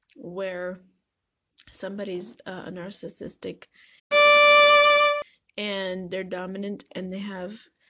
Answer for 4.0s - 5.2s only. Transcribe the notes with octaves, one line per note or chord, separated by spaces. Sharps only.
D5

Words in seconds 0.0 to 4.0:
where somebody's uh, narcissistic